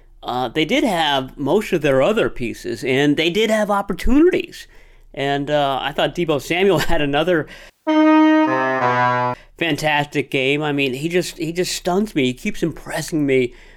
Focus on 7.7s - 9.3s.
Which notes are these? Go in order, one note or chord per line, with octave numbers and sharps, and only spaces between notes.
D#4
C3
B2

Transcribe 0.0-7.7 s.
uh, they did have most of their other pieces, and they did have opportunities. And uh, I thought Deebo Samuel had another